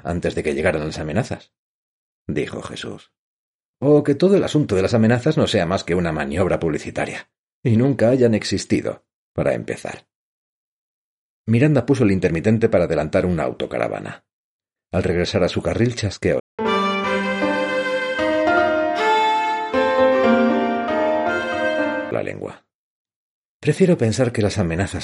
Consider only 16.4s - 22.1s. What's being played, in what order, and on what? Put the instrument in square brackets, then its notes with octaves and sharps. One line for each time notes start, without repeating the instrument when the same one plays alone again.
[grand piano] A3
[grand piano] G3 [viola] D5
[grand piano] G3 [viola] C5
[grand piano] D4
D#4
F4
D#4
[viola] A4
[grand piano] C4 [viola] A4
[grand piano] C4
[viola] G4
[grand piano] A#3
[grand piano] D4 [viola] G4
[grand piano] D#4 [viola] A4
[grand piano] F4 [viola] C5
[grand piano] D#4
D4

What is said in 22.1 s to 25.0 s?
la lengua. Prefiero pensar que las amenazas